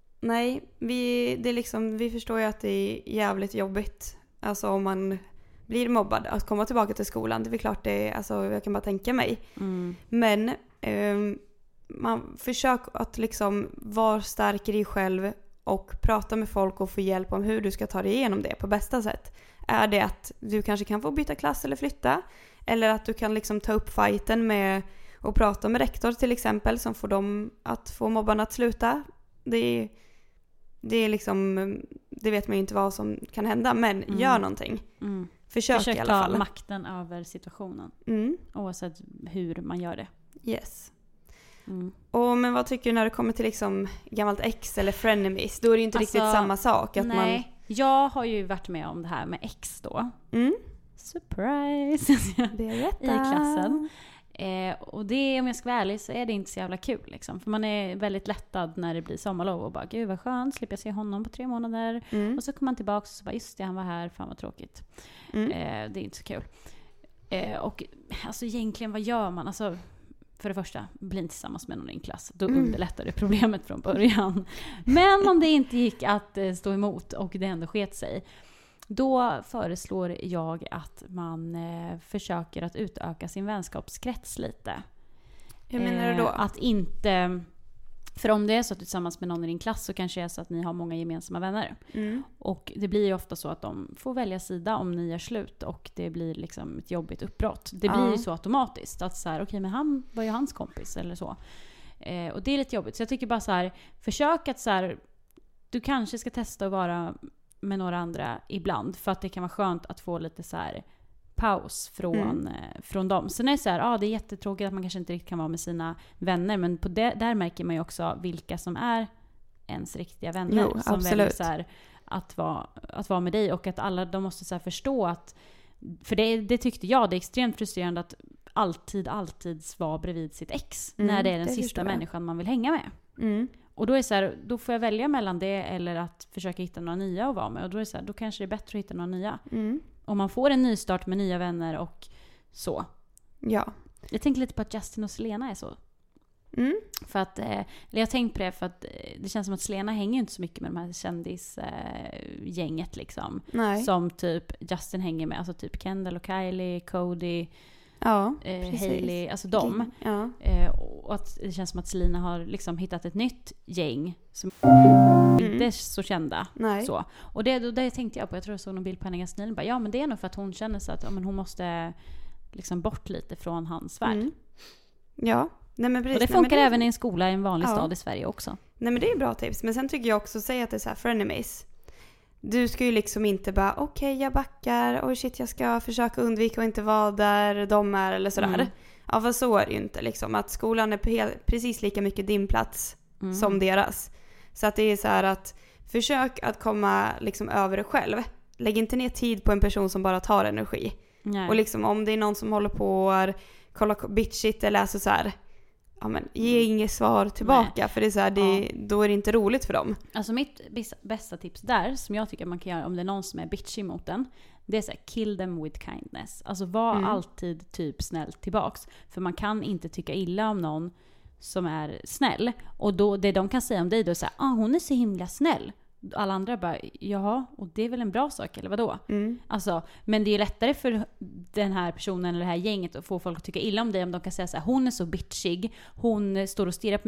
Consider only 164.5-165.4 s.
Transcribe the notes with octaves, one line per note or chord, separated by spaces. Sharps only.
C3 F5
G3
F4